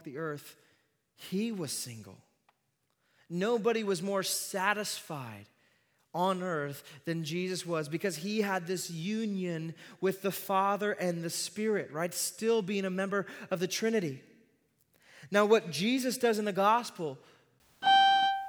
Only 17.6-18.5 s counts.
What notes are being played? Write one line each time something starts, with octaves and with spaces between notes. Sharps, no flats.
G5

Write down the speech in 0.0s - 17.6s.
the earth, he was single. Nobody was more satisfied on earth than Jesus was because he had this union with the Father and the Spirit, right? Still being a member of the Trinity. Now, what Jesus does in the gospel,